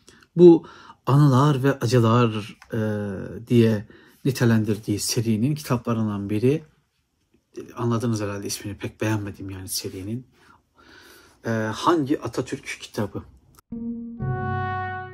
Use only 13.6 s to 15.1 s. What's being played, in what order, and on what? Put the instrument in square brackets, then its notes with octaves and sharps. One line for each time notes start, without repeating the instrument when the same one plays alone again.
[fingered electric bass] A#3
[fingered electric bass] G2 C3 A3 [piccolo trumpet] F#4